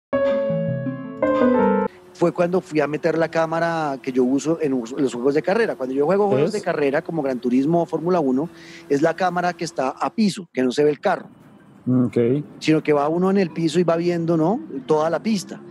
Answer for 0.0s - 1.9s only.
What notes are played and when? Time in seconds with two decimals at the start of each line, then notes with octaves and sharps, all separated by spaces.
0.13 C4 C#5
0.31 A3
0.50 E3
0.68 C3
0.86 C4
1.04 A3
1.22 D4 C5
1.41 B3 B4
1.54 A4
1.59 G3 A#4